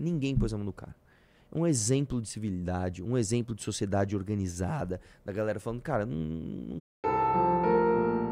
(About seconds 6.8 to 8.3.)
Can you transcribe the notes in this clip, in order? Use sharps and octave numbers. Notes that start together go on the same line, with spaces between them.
C2 A4
F3
A3 A#4
A#2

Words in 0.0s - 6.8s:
Ninguém pôs a mão no cara. Um exemplo de civilidade, um exemplo de sociedade organizada, da galera falando, cara, não, não